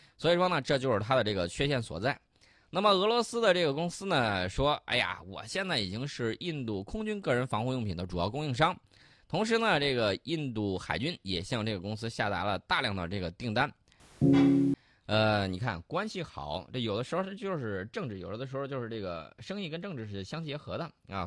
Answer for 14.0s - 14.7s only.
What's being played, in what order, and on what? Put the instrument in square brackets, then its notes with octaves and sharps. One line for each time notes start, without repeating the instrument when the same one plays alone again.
[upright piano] C#3 F3